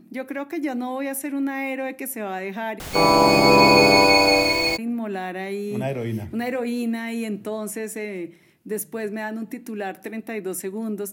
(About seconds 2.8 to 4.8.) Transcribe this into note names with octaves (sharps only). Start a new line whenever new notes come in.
C#2 G2 E3 C#7 D#7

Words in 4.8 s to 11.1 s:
inmolar ahí. Una heroína. Una heroína y entonces eh, después me dan un titular 32 segundos.